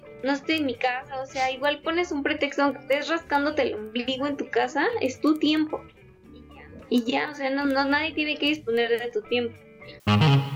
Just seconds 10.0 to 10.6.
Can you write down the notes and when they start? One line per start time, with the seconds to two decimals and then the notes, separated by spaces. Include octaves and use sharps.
10.08 G#2
10.21 D#3
10.27 C#3